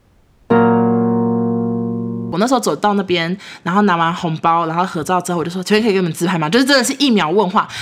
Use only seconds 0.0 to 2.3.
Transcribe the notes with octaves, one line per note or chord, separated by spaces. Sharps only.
A#2 F#3 A#4 A#5